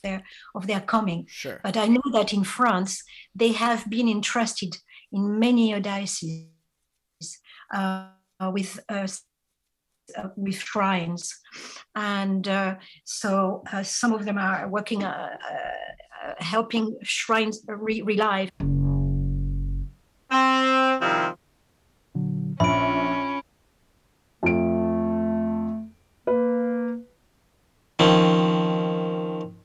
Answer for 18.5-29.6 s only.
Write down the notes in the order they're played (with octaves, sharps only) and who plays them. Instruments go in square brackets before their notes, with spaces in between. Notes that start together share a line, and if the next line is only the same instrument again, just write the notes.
[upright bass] F#1
[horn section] C4
C3 D#3 F3 G3 C4 E4
[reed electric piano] A#2 D3 F#3
[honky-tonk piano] A#1 [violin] C#4 [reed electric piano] E5 [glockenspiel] B5 D7
[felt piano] F2 D7 [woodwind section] A3
[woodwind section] A#3 [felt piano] B4
[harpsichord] D#3 F3 C4 C#4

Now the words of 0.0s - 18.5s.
their of their coming sure. but I know that in France they have been entrusted in many dioceses uh, with uh, uh, with shrines, and uh, so uh, some of them are working, uh, helping shrines re- relive